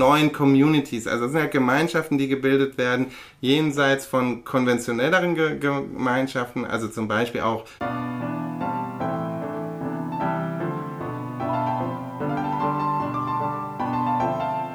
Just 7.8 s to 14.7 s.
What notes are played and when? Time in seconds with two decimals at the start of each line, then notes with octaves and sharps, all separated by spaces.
7.81 B2 B3 D4 D5 F5
8.20 E3 B3 D4
8.61 B2 G3 C4 F5 A5
9.00 A2 E3 A3 C4 E5 G5
9.41 E3 A3 D4
9.81 C3 E3 B3 D4
10.12 A5
10.20 C3 E3 G3 E5 G5
10.60 D3 F3 A3 C4
11.00 B2 B3 D4
11.40 B2 B3 D4 E5 G5
11.49 B5
11.53 F5 A5
11.66 G5 B5
11.80 C3 F3 C4
12.20 D3 G3 B3 D4
12.29 F5
12.37 G5
12.44 A5
12.52 B5
12.60 D3 G3 D4 A5 C6
12.79 A5 C6
13.00 B2 G3 D4 C6
13.14 D6
13.27 A5 C6
13.39 D3 G3 D4
13.80 B2 B3 D4 G5 B5
13.93 A5 C6
14.06 F5 A5
14.20 D3 F3 C4 E5 G5
14.40 F5 A5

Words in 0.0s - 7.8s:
neuen Communities. Also das sind halt Gemeinschaften, die gebildet werden, jenseits von konventionelleren Ge Gemeinschaften, also zum Beispiel auch